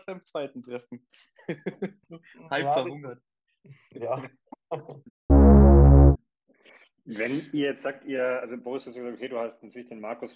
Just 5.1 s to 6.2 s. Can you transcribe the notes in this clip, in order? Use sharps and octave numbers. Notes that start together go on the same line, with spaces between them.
C#2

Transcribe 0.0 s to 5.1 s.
das beim zweiten Treffen? Halb ja, verhungert. Ja.